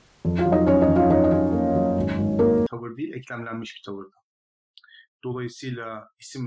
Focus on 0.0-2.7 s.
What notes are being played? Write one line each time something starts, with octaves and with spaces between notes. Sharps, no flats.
F2
F4 F5
F#3
D#4 D#5
F#3 C#4 C#5
D#4 D#5
F2
F4 F5
F#3 D#4 D#5
D#5
F#3 C#4 C#5
A#3
F#3
G#1
G#1
G#1 A#3 A#4